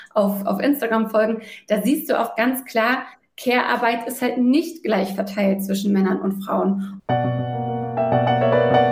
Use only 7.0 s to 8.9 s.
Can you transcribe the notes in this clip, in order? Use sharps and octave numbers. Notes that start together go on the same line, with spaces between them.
B2 D5 F#5
B2
B2
A#3
A#3
A#3
A#3 E5 G5
B2 D5 F#5
A#3 D5 F#5
A#3 C#5 E5
A#3 B4 D5
B2 D5 F#5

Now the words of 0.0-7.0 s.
auf, auf Instagram folgen, da siehst du auch ganz klar, Care-Arbeit ist halt nicht gleich verteilt zwischen Männern und Frauen.